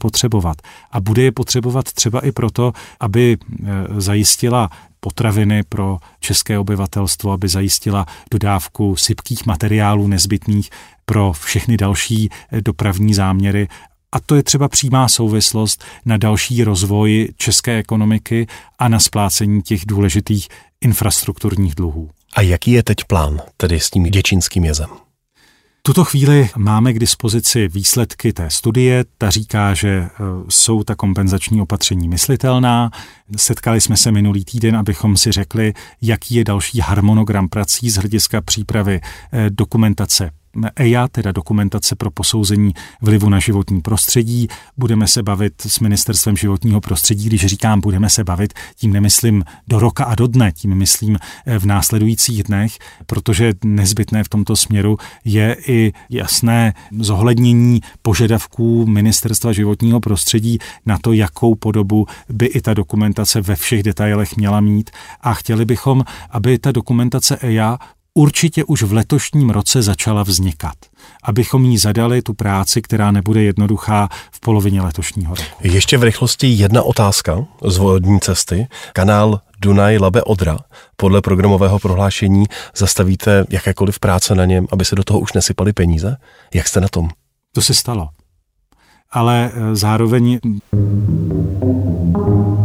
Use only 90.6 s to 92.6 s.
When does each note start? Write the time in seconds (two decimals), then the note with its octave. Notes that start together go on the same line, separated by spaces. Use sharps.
90.73 G#2
91.08 E2
91.30 G2
91.62 C3
91.88 F2
92.15 G#3
92.27 G#2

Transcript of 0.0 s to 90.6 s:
potřebovat. A bude je potřebovat třeba i proto, aby eh, zajistila potraviny pro české obyvatelstvo, aby zajistila dodávku sypkých materiálů nezbytných pro všechny další eh, dopravní záměry a to je třeba přímá souvislost na další rozvoj české ekonomiky a na splácení těch důležitých infrastrukturních dluhů. A jaký je teď plán, tedy s tím děčínským jezem? Tuto chvíli máme k dispozici výsledky té studie. Ta říká, že e, jsou ta kompenzační opatření myslitelná. Setkali jsme se minulý týden, abychom si řekli, jaký je další harmonogram prací z hlediska přípravy e, dokumentace EIA, teda dokumentace pro posouzení vlivu na životní prostředí. Budeme se bavit s ministerstvem životního prostředí. Když říkám budeme se bavit, tím nemyslím do roka a do dne, tím myslím eh, v následujících dnech, protože nezbytné v tomto směru je i jasné zohlednění požadavků ministerstva životního prostředí na to, jakou podobu by i ta dokumentace ve všech detailech měla mít. A chtěli bychom, aby ta dokumentace EIA určitě už v letošním roce začala vznikat, abychom jí zadali tu práci, která nebude jednoduchá v polovině letošního roku. Ještě v rychlosti jedna otázka z vodní cesty. Kanál Dunaj Labe Odra. Podle programového prohlášení zastavíte jakékoliv práce na něm, aby se do toho už nesypaly peníze? Jak jste na tom? To se stalo ale e, zároveň